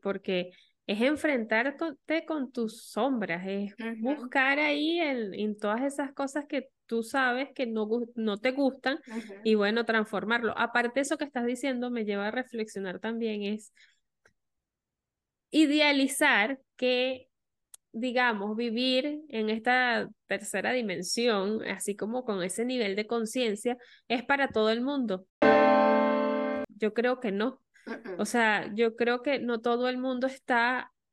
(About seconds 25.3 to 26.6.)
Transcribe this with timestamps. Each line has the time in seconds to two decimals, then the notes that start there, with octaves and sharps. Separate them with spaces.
25.42 A3 C4 D4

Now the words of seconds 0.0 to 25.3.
porque es enfrentarte con tus sombras, es buscar ahí en, todas esas cosas que tú sabes que no, no te gustan y bueno, transformarlo. Aparte, eso que estás diciendo me lleva a reflexionar también es idealizar que digamos, vivir en esta tercera dimensión, así como con ese nivel de conciencia, es para todo el mundo.